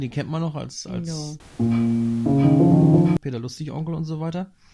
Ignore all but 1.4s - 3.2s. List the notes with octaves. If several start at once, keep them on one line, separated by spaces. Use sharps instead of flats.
A#2
C#3
D#3
F3
D#3
D#3
F3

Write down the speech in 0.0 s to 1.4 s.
Die kennt man noch als, als Ja.